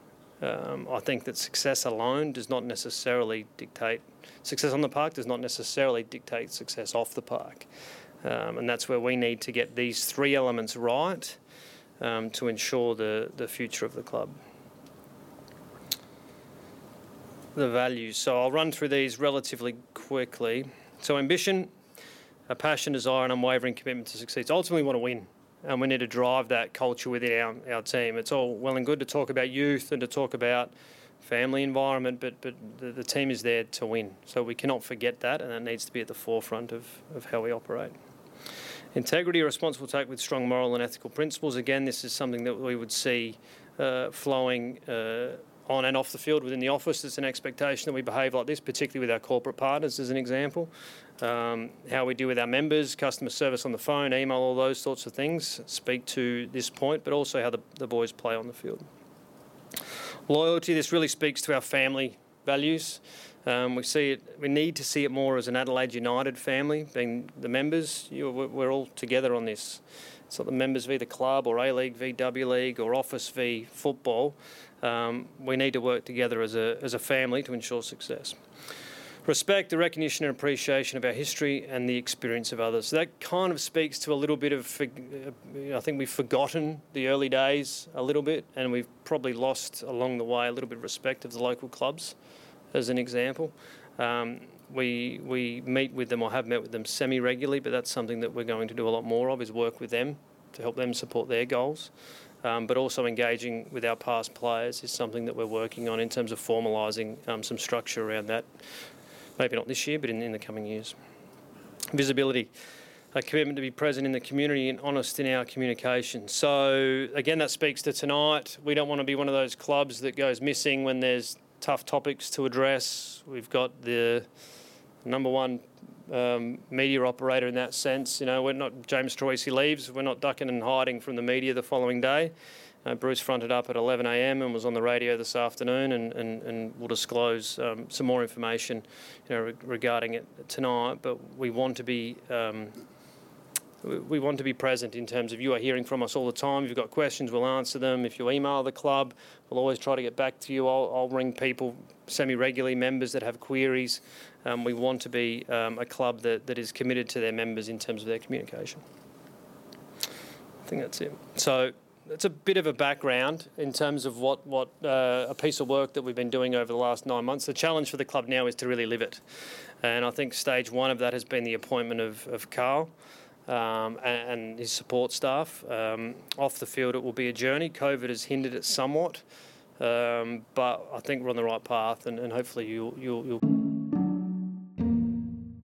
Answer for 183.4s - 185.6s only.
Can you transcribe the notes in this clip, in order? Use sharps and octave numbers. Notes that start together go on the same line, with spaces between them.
D#3 A3 C#4
F#3 D4
A1 F2 A#3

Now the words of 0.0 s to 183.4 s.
Um, I think that success alone does not necessarily dictate success on the park does not necessarily dictate success off the park, um, and that's where we need to get these three elements right um, to ensure the the future of the club. The values. So I'll run through these relatively quickly. So ambition, a passion, desire, and unwavering commitment to succeed. So ultimately, want to win and we need to drive that culture within our, our team. It's all well and good to talk about youth and to talk about family environment, but but the, the team is there to win. So we cannot forget that, and that needs to be at the forefront of, of how we operate. Integrity, responsible take with strong moral and ethical principles. Again, this is something that we would see uh, flowing uh, on and off the field within the office. It's an expectation that we behave like this, particularly with our corporate partners, as an example. Um, how we deal with our members, customer service on the phone, email, all those sorts of things speak to this point, but also how the, the boys play on the field. Loyalty, this really speaks to our family values. Um, we see it. We need to see it more as an Adelaide United family, being the members. You, we're all together on this. It's not the members v the club or A League v W League or Office v football. Um, we need to work together as a, as a family to ensure success. Respect, the recognition and appreciation of our history and the experience of others. So that kind of speaks to a little bit of, uh, I think we've forgotten the early days a little bit, and we've probably lost along the way a little bit of respect of the local clubs, as an example. Um, we we meet with them or have met with them semi regularly, but that's something that we're going to do a lot more of is work with them to help them support their goals um, but also engaging with our past players is something that we're working on in terms of formalising um, some structure around that. Maybe not this year, but in, in the coming years. Visibility a commitment to be present in the community and honest in our communication. So, again, that speaks to tonight. We don't want to be one of those clubs that goes missing when there's tough topics to address. We've got the number one um, media operator in that sense. You know, we're not James Troisi leaves. We're not ducking and hiding from the media the following day. Uh, Bruce fronted up at 11 a.m. and was on the radio this afternoon, and, and, and will disclose um, some more information, you know, re- regarding it tonight. But we want to be um, we want to be present in terms of you are hearing from us all the time. If you've got questions, we'll answer them. If you email the club, we'll always try to get back to you. I'll, I'll ring people semi regularly, members that have queries. Um, we want to be um, a club that, that is committed to their members in terms of their communication. I think that's it. So it's a bit of a background in terms of what what uh, a piece of work that we've been doing over the last nine months. The challenge for the club now is to really live it, and I think stage one of that has been the appointment of of Carl. Um, and, and, his support staff. Um, off the field, it will be a journey. COVID has hindered it somewhat, um, but I think we're on the right path, and, and hopefully you'll, you'll, you'll